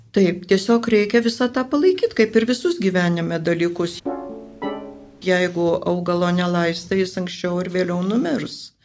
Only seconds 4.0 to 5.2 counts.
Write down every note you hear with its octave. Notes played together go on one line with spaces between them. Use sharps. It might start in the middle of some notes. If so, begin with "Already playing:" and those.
C#4 D4 F4 F#4 A4
A3
G#3 C#4 D4 G4 A4 B5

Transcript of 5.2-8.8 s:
Jeigu augalo nelaista, jis anksčiau ir vėliau numirs.